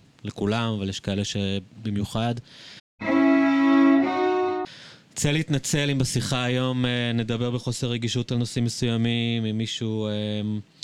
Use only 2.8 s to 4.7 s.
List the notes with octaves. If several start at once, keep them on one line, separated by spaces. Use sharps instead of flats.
C#4 E4
D#4 F#4